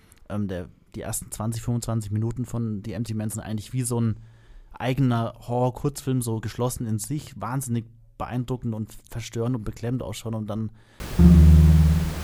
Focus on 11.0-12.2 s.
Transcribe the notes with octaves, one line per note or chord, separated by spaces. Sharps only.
D#2 F3